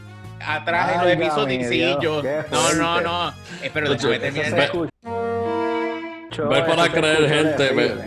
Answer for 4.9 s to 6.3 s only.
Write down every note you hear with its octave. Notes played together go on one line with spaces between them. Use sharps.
G2 A#3
E4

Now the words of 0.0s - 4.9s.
atrás en los episodios. Sí, yo. No, no, no. Pero déjame terminar.